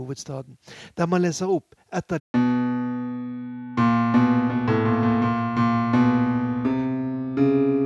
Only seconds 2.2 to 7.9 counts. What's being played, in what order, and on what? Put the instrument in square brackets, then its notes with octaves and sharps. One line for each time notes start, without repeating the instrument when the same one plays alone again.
[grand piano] B2
A#2
B2
B2
A2
A#2
A#2
A#2
A#2
B2
C3
C#3